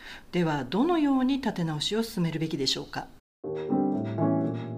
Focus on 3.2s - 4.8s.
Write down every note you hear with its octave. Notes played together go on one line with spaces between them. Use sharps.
D#2
D3 G3 C4
A2
E3 A3 C#4
A#2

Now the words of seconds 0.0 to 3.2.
ではどのように立て直しを進めるべきでしょうか。